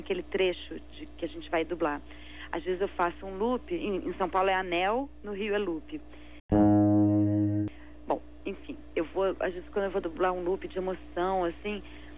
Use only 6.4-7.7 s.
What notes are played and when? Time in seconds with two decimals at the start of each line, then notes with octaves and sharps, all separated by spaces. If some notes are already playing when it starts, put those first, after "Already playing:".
6.52 G#2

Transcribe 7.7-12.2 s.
Bom, enfim, eu vou, às vezes quando eu vou dublar um loop de emoção, assim,